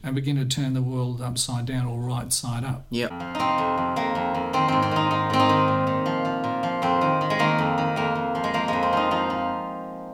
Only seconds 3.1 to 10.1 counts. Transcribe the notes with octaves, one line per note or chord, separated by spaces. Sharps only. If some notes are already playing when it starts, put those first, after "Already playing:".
Already playing: F2
F3
C3 C4 D#4
F2
F2
F2 A#3
F2
F2
D#3 C4
G#2 C4
C4
D#3 D#4
G#2 D#4
G#2 C4
D#4
D#3
A#2
A#2
F3
F3
A#2
F3
F2 C4
D#3
D#3
G#3
D#3 A#3
F2
D#3
F2 A#3
F2
F3
G#3
F3 A#3
F2 G#3
C4
F3 D#4
F3 D#4
F3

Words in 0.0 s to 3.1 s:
and begin to turn the world upside down or right side up Yeah.